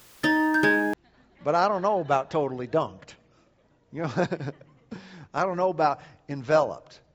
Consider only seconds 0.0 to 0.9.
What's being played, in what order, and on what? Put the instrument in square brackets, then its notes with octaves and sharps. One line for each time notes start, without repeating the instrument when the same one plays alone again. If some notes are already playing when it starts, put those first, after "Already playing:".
[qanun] D#4 [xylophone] A6
[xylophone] G6
[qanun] G#3 [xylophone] G#6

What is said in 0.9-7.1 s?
But I don't know about totally dunked. You know? I don't know about enveloped.